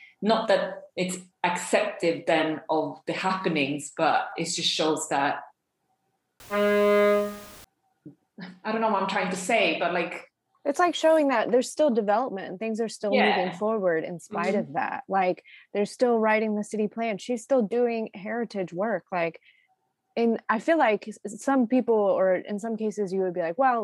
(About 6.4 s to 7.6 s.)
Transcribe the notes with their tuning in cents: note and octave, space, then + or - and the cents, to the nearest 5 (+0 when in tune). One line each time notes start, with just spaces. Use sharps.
G#3 -15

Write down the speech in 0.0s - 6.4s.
not that it's accepted then of the happenings but it just shows that